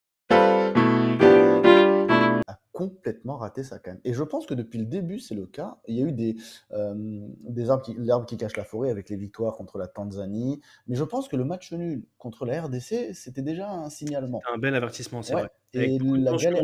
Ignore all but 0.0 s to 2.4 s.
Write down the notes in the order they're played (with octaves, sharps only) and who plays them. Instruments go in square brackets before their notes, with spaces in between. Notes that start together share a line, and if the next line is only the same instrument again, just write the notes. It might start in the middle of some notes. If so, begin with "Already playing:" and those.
[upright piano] G3 C4 F4 A4 [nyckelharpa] B4
[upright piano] B2 A3 E4
[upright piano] A2 F3 B3 D4 [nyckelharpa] G4
[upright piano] G3 D4 G4 [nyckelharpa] F4
[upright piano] B2 A3 D4 [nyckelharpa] E4